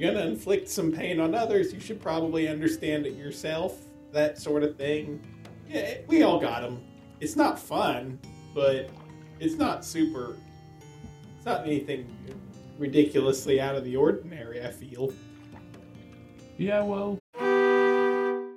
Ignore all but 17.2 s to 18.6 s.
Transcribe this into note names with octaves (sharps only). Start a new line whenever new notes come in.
B3 G4